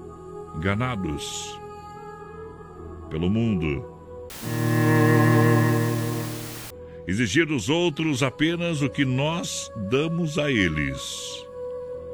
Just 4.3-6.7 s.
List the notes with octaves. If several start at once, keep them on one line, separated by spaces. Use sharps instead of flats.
A#2 D#3